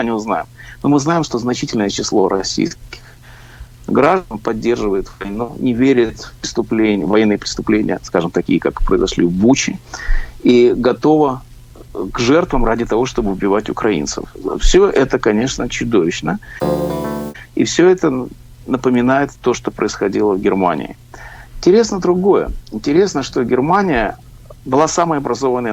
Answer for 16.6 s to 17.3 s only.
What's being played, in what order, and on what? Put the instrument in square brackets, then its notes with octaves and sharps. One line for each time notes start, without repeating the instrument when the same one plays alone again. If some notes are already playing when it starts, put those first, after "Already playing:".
[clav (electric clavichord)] D2 [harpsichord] F3
[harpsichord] E3
[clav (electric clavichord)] A3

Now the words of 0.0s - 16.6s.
не узнаем. Но мы знаем, что значительное число российских граждан поддерживает войну, не верит в преступления, военные преступления, скажем, такие, как произошли в Буче, и готова к жертвам ради того, чтобы убивать украинцев. Все это, конечно, чудовищно.